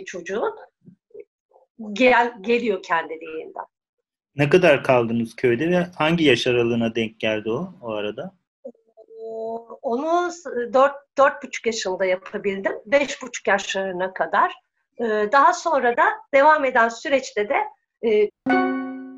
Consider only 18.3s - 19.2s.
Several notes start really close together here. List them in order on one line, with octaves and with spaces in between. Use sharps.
C4 F#5 F#4